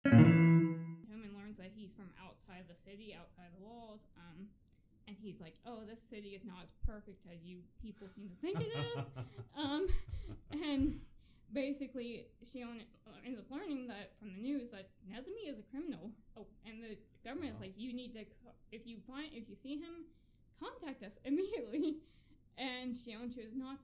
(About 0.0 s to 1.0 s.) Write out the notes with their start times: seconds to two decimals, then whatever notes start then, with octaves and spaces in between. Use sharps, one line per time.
0.05 C#4
0.12 A#2
0.18 D#3
0.25 E3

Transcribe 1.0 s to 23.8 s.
to him and learns that he's from outside the city, outside the walls. Um, and he's like, "Oh, this city is not as perfect as you people seem to think it is." um, and basically, Shion ends up learning that from the news that Nezumi is a criminal. Oh, and the government Wow. is like, "You need to if you find if you see him, contact us immediately." And Shion chooses not